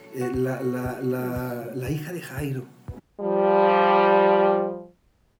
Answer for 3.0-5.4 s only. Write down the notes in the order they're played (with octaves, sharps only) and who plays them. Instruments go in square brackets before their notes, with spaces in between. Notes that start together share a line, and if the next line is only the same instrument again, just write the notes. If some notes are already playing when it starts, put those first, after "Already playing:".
[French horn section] F3 G3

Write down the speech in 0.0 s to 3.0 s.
eh, la, la- la- la hija de Jairo.